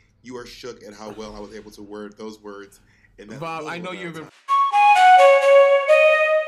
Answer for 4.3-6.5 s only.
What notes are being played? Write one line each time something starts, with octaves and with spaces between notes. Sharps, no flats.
C#6
G#5
F#5
C#5
C#5
D#5